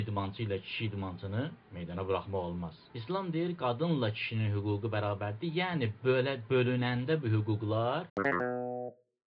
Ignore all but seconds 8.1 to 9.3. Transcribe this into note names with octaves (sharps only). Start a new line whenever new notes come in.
G2
C#3
F2
B2